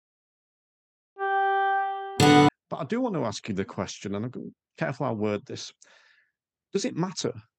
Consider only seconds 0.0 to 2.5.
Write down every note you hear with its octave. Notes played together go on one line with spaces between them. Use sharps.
G4
D3 B3 F#5